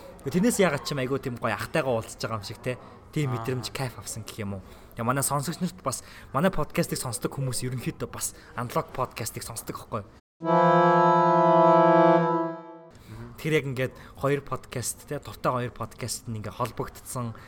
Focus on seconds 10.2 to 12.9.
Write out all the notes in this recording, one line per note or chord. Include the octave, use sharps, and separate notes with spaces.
E3 F3 E4